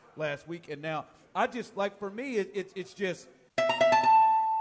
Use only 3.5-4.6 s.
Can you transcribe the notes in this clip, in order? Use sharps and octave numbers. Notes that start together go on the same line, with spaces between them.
E5
A#5
E5
A5
A5